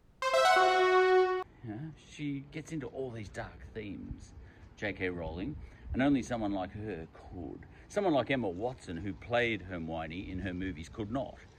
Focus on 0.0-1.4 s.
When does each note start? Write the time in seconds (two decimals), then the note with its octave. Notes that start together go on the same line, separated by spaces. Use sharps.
0.22 C5
0.34 E5
0.45 F#5
0.56 F#4
0.68 F#4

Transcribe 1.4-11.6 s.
Know? She gets into all these dark themes, J.K. Rowling, and only someone like her could. Someone like Emma Watson, who played Hermione in her movies, could not.